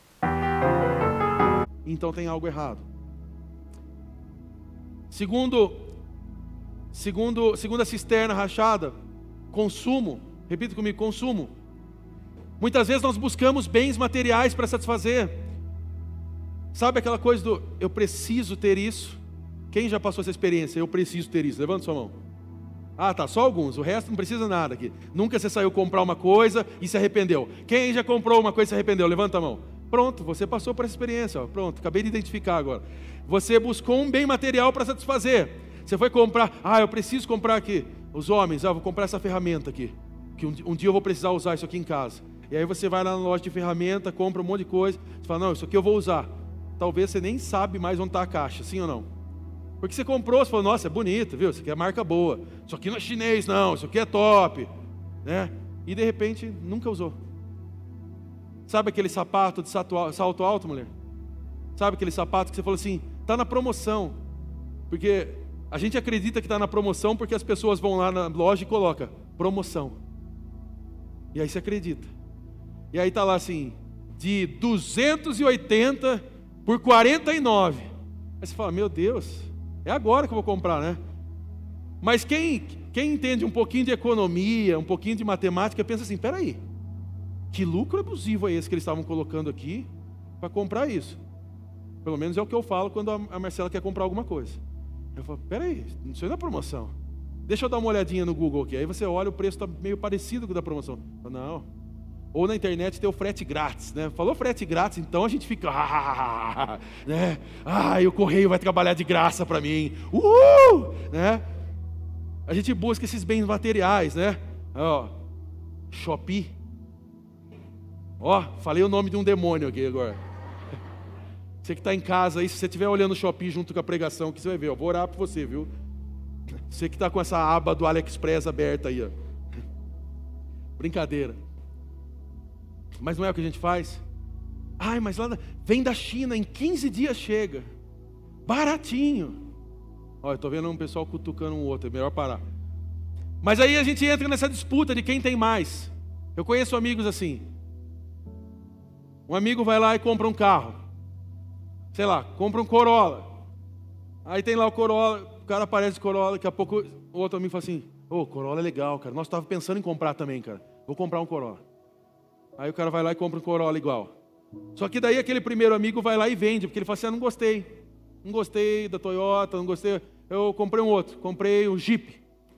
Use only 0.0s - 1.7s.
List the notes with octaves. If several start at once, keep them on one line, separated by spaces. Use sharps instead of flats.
E2 G4
G4
C#3 F3 C5
B4
F#1 A4
G#4
E2 B2 G3 G#4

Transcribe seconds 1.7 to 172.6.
então tem algo errado. Segundo, segundo, segunda cisterna rachada, consumo. Repita comigo, consumo. Muitas vezes nós buscamos bens materiais para satisfazer. Sabe aquela coisa do eu preciso ter isso? Quem já passou essa experiência? Eu preciso ter isso. Levanta sua mão. Ah, tá, só alguns, o resto não precisa nada aqui. Nunca você saiu comprar uma coisa e se arrependeu. Quem já comprou uma coisa e se arrependeu? Levanta a mão. Pronto, você passou por essa experiência, ó. pronto, acabei de identificar agora. Você buscou um bem material para satisfazer. Você foi comprar, ah, eu preciso comprar aqui. Os homens, ah, vou comprar essa ferramenta aqui, que um, um dia eu vou precisar usar isso aqui em casa. E aí você vai lá na loja de ferramenta, compra um monte de coisa, você fala, não, isso aqui eu vou usar. Talvez você nem sabe mais onde está a caixa, sim ou não? Porque você comprou, você falou, nossa, é bonito, viu? Isso aqui é marca boa. Isso aqui não é chinês, não, isso aqui é top. Né? E de repente nunca usou. Sabe aquele sapato de salto alto, mulher? Sabe aquele sapato que você falou assim, está na promoção. Porque a gente acredita que está na promoção porque as pessoas vão lá na loja e colocam promoção. E aí você acredita. E aí está lá assim, de 280 por 49. Aí você fala, meu Deus, é agora que eu vou comprar, né? Mas quem, quem entende um pouquinho de economia, um pouquinho de matemática, pensa assim: peraí, que lucro abusivo é esse que eles estavam colocando aqui para comprar isso? Pelo menos é o que eu falo quando a Marcela quer comprar alguma coisa. Eu falo: peraí, isso não é promoção. Deixa eu dar uma olhadinha no Google aqui. Aí você olha, o preço está meio parecido com o da promoção. falo, não, ou na internet tem o frete grátis, né? Falou frete grátis, então a gente fica, ah, né? Ai, o correio vai trabalhar de graça para mim, uhul, né? A gente busca esses bens materiais, né? Ó, Shopee. Ó, falei o nome de um demônio aqui agora. Você que está em casa aí, se você estiver olhando o Shopee junto com a pregação, que você vai ver, eu vou orar por você, viu? Você que está com essa aba do AliExpress aberta aí, ó. Brincadeira. Mas não é o que a gente faz? Ai, mas lá vem da China, em 15 dias chega. Baratinho. Olha, estou vendo um pessoal cutucando um outro, é melhor parar. Mas aí a gente entra nessa disputa de quem tem mais. Eu conheço amigos assim. Um amigo vai lá e compra um carro. Sei lá, compra um Corolla. Aí tem lá o Corolla, o cara aparece Corolla, daqui a pouco o outro amigo fala assim: Ô, oh, Corolla é legal, cara. Nós estávamos pensando em comprar também, cara. Vou comprar um Corolla. Aí o cara vai lá e compra um Corolla igual. Só que daí aquele primeiro amigo vai lá e vende, porque ele fala assim: ah, não gostei. Não gostei da Toyota, não gostei. Eu comprei um outro, comprei um Jeep.